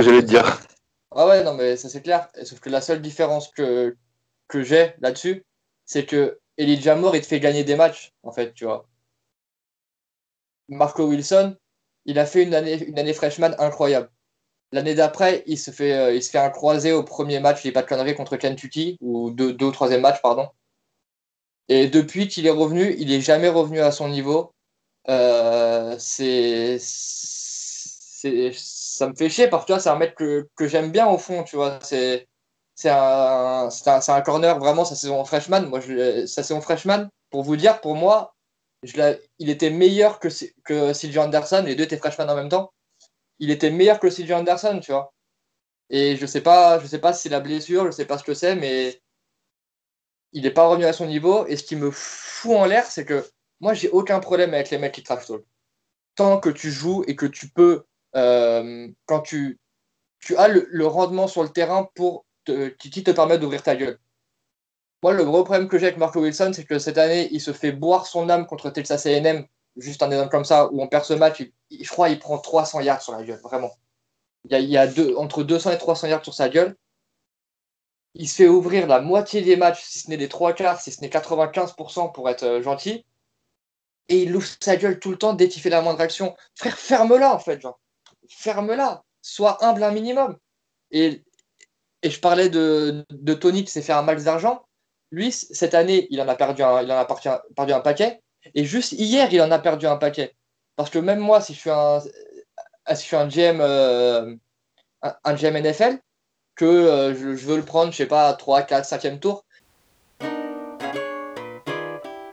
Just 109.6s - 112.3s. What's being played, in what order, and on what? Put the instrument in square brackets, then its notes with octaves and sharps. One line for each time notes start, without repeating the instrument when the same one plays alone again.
[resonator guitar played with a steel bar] B3 D4 D#4 A#4
A#2 B3 C#4 G#4 C#5 F5
D4 G#4 C#5
A#2 B4
D#3 F4 G#4 B4 D5
E4 G4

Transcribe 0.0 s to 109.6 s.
que j'allais te dire. Ah ouais, non, mais ça c'est clair. Sauf que la seule différence que, que j'ai là-dessus, c'est que Elijah Moore, il te fait gagner des matchs, en fait, tu vois. Marco Wilson, il a fait une année, une année freshman incroyable. L'année d'après, il se fait, euh, il se fait un croisé au premier match, il n'est pas de conneries contre Kentucky, ou deux, deux ou troisième match, pardon. Et depuis qu'il est revenu, il n'est jamais revenu à son niveau. Euh, c'est, ça me fait chier parce que c'est un mec que, que j'aime bien au fond, tu vois. C'est, c'est un, un, un corner vraiment sa saison freshman. Moi, je, sa saison freshman, pour vous dire, pour moi, il était meilleur que, que Anderson. Les deux étaient freshman en même temps. Il était meilleur que CJ Anderson, tu vois. Et je sais pas, je sais pas si c'est la blessure, je sais pas ce que c'est, mais il n'est pas revenu à son niveau. Et ce qui me fout en l'air, c'est que moi, j'ai aucun problème avec les mecs qui trash talk. Tant que tu joues et que tu peux, euh, quand tu, tu as le, rendement sur le terrain pour te, qui, te permet d'ouvrir ta gueule. Moi, le gros problème que j'ai avec Marco Wilson, c'est que cette année, il se fait boire son âme contre Texas A&M, juste un exemple comme ça, où on perd ce match. il- il- je crois qu'il prend 300 yards sur la gueule, vraiment. Il y a, il y a deux, entre 200 et 300 yards sur sa gueule. Il se fait ouvrir la moitié des matchs, si ce n'est des trois quarts, si ce n'est 95% pour être euh, gentil. Et il ouvre sa gueule tout le temps dès qu'il fait la moindre action. Frère, ferme-la en fait, genre. Ferme-la. Sois humble un minimum. Et, et je parlais de, de Tony qui s'est fait un max d'argent. Lui, cette année, il en a perdu un, il en a perdu un, paquet. Et juste hier, il en a perdu un paquet. Parce que même moi, si je suis un, si je suis un GM, euh, un GM NFL, que euh, je, veux le prendre, je sais pas, 3, 4, 5e tour,